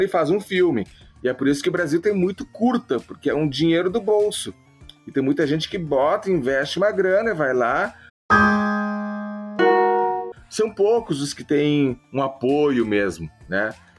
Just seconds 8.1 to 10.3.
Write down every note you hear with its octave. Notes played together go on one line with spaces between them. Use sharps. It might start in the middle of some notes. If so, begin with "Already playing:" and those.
G#3 G4 D#6 G6 G#6
F#4 A#4